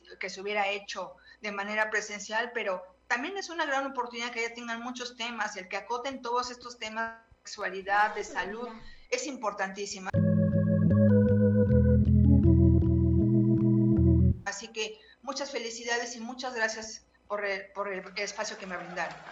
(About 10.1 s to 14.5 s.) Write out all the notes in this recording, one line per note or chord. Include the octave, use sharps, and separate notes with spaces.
G#2 E3 G#3 C#5
G#2 E3 G#3
G#2 G#3 C#5
B4
G#2 G#3
E2 B2 G#3
E2 B2 G#3
C#4
E2 B2 F#3 E4
E2 B2 F#3 E4
B2 G#3
B2 G#3
E2 B2 F#3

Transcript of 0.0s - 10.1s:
que se hubiera hecho de manera presencial, pero también es una gran oportunidad que ya tengan muchos temas, el que acoten todos estos temas de sexualidad, de salud, es importantísimo.